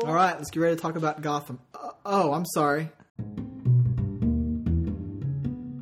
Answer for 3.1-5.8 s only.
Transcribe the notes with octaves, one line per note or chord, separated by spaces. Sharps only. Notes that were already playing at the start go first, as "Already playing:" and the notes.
G#2
C4
B2
G2
G2
D#2
E2
G2
C#3
B3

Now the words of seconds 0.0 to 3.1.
All right, let's get ready to talk about Gotham. Uh, oh, I'm sorry,